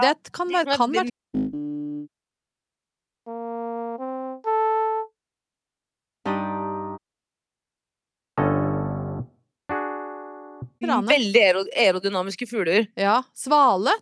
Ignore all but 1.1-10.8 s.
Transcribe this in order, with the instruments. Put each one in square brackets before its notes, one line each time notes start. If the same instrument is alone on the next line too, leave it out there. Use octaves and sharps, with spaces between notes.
[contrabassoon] G#1
D3
[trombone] A#3
C4
A4
[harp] G2 D4 D#4 G4 D#6
[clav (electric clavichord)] G1 D3 G3 C#4 A4 D#5
D4 F#4 G#4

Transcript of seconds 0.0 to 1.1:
det kan være, kan være